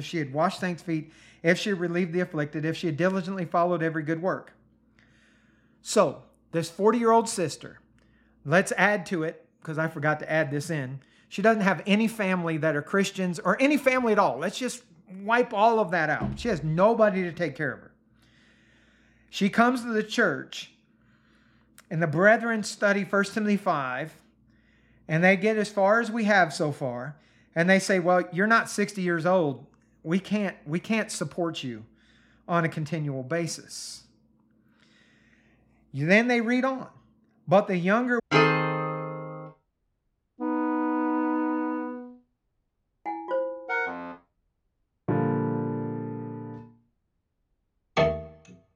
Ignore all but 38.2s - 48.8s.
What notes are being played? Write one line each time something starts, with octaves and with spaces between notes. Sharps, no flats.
D#3 C4 G#4 A4 D#5
B3 D#4
E4 F#5 G#5
F4 C5
A#4 F#5
F2
A#2 D3 F3 G3
D#2 D#3 A3 A5 C#6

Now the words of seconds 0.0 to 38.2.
she had washed saints' feet, if she had relieved the afflicted, if she had diligently followed every good work. So, this 40 year old sister, let's add to it, because I forgot to add this in. She doesn't have any family that are Christians or any family at all. Let's just wipe all of that out. She has nobody to take care of her. She comes to the church, and the brethren study 1 Timothy 5 and they get as far as we have so far and they say well you're not 60 years old. We can't we can't support you on a continual basis. Then they read on. But the younger